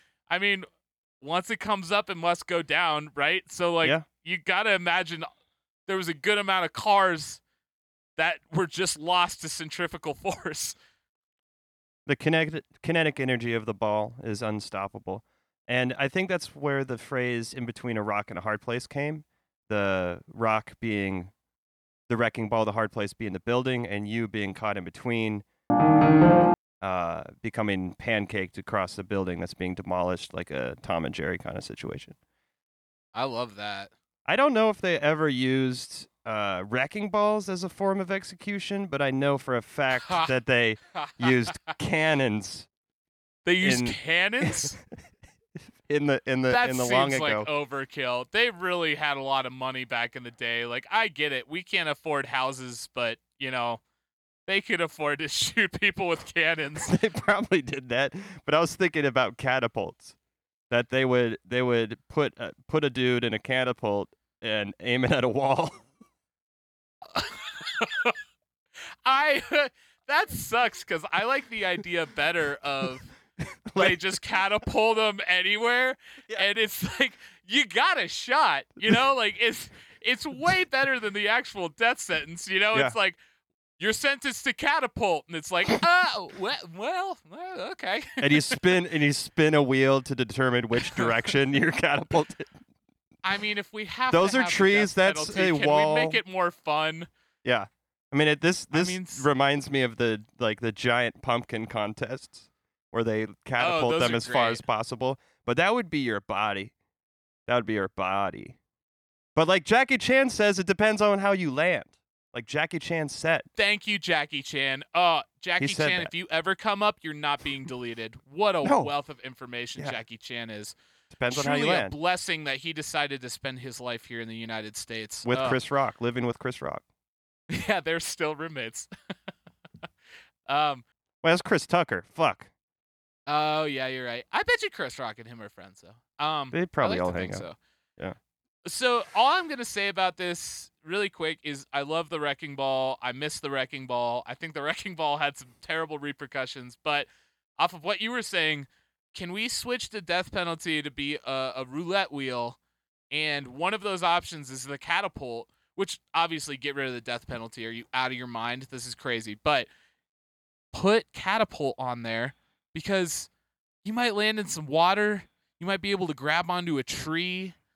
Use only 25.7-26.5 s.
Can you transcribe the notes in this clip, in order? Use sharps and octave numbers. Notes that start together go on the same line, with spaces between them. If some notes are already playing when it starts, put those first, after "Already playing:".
Already playing: A#2 G3 A#3 D4
D#3
D#3
A#2 F3 G3 A#3 D4